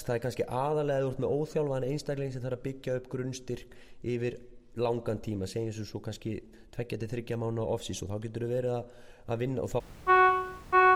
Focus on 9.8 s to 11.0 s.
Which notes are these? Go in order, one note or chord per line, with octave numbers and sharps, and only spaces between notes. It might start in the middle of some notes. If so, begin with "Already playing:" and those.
F#4
F#4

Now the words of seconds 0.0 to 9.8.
Það er kannski aðalega ert með óþjálfaðan einstakling sem þarf að byggja upp grunnstyrk yfir langan tíma. Segjum svo, svo kannski tveggja til þryggja mánu á offsís og þá getur við verið að, vinna og þá